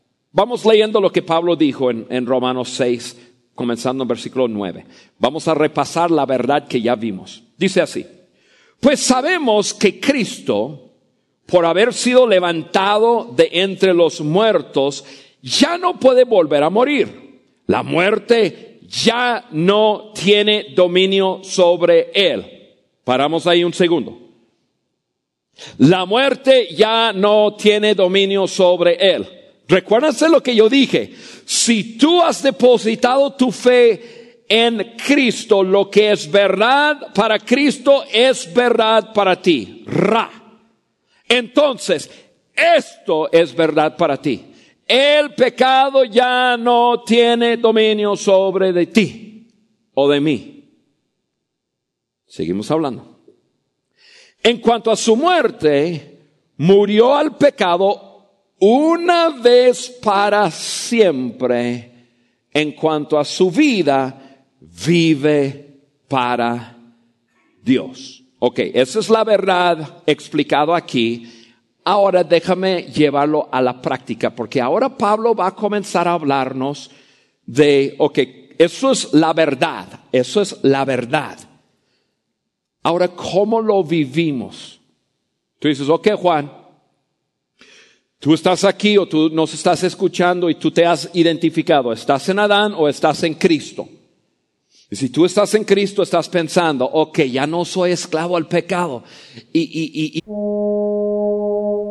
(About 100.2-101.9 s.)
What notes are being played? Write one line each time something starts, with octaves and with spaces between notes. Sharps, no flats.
G#3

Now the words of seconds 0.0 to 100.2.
Vamos leyendo lo que Pablo dijo en, en Romanos 6, comenzando en versículo 9. Vamos a repasar la verdad que ya vimos. Dice así, pues sabemos que Cristo, por haber sido levantado de entre los muertos, ya no puede volver a morir. La muerte ya no tiene dominio sobre él. Paramos ahí un segundo. La muerte ya no tiene dominio sobre él. Recuérdense lo que yo dije. Si tú has depositado tu fe en Cristo, lo que es verdad para Cristo es verdad para ti. Ra. Entonces, esto es verdad para ti. El pecado ya no tiene dominio sobre de ti o de mí. Seguimos hablando. En cuanto a su muerte, murió al pecado una vez para siempre. En cuanto a su vida, vive para Dios. Ok, esa es la verdad explicado aquí. Ahora déjame llevarlo a la práctica, porque ahora Pablo va a comenzar a hablarnos de, ok, eso es la verdad, eso es la verdad. Ahora, ¿cómo lo vivimos? Tú dices, ok, Juan, tú estás aquí o tú nos estás escuchando y tú te has identificado, ¿estás en Adán o estás en Cristo? Y si tú estás en Cristo, estás pensando, ok, ya no soy esclavo al pecado. Y, y,